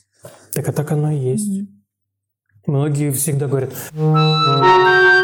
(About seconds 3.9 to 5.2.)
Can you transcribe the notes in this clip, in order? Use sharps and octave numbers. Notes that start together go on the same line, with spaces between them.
D#3
E6
C#3
F#4 A#5
G6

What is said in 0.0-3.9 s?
Так а так оно и есть. Mm-hmm. Многие всегда говорят,